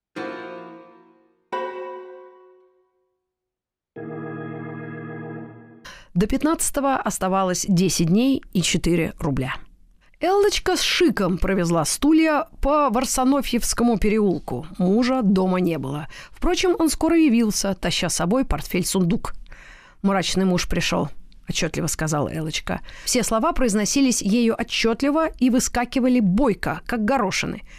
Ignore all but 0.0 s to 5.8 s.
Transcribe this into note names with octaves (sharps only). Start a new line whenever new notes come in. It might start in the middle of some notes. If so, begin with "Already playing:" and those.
F3 A#3 E4 F#4
F#4 C5 B5
A#2 D#3 A#3 E4 G#4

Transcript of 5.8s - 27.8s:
До 15-го оставалось 10 дней и 4 рубля. Эллочка с шиком провезла стулья по Варсонофьевскому переулку. Мужа дома не было. Впрочем, он скоро явился, таща с собой портфель-сундук. Мрачный муж пришел– отчетливо сказала Элочка. Все слова произносились ею отчетливо и выскакивали бойко, как горошины.